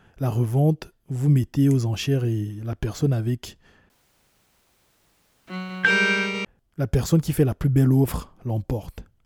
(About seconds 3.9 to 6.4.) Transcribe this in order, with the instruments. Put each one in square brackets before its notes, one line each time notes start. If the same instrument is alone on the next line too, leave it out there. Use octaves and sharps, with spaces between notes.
[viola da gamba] F#3
[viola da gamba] G3 G#3 A#4 [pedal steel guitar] G6